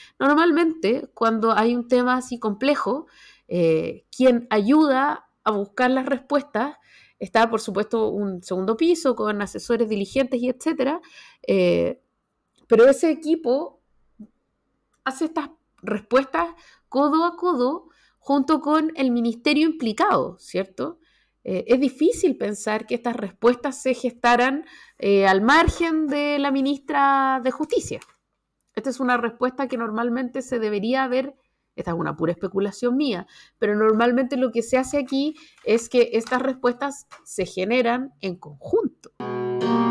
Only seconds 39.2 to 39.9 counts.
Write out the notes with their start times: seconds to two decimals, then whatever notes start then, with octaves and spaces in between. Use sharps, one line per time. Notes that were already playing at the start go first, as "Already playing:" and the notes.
Already playing: B2 G#3 B3
39.61 B2 G3 A#3